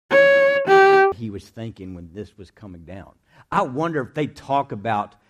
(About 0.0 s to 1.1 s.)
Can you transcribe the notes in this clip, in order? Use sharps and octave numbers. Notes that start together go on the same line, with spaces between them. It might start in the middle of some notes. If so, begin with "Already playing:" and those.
C#5
G4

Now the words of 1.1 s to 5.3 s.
he was thinking when this was coming down. I wonder if they talk about,